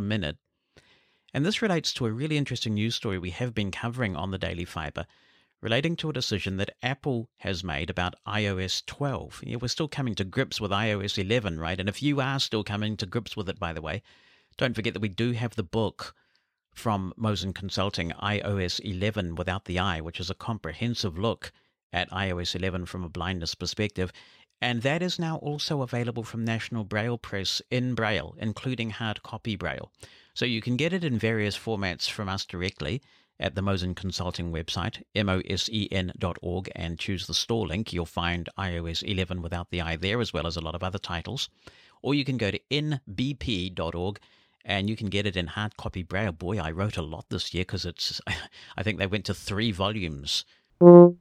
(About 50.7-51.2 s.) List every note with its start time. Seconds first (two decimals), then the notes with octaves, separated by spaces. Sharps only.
50.82 F3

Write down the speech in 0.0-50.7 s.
a minute. And this relates to a really interesting news story we have been covering on the Daily Fibre relating to a decision that Apple has made about iOS 12. Yeah, we're still coming to grips with iOS 11, right? And if you are still coming to grips with it, by the way, don't forget that we do have the book from Mosen Consulting, iOS 11 Without the I, which is a comprehensive look at iOS 11 from a blindness perspective. And that is now also available from National Braille Press in Braille, including hard copy Braille. So you can get it in various formats from us directly at the Mosen Consulting website, mosen.org, and choose the store link. You'll find iOS 11 without the I there, as well as a lot of other titles. Or you can go to nbp.org and you can get it in hard copy Braille. Boy, I wrote a lot this year because it's, I think they went to three volumes